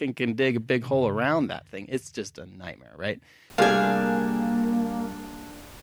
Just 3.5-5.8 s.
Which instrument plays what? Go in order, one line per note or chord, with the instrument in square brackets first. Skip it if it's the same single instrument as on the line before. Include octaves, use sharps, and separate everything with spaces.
[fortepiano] C3 A3 G#4 [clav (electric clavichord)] G3 F5 [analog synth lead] A#3 [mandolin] D4 G#5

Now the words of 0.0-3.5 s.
I can dig a big hole around that thing. It's just a nightmare, right?